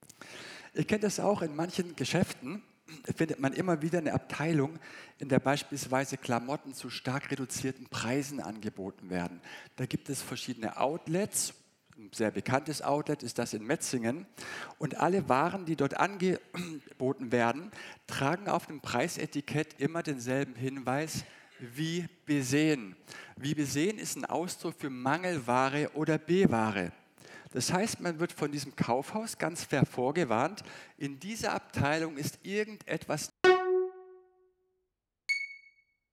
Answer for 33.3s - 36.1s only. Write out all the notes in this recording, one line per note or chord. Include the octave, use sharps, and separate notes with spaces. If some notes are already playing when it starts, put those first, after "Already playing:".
F#4
C#7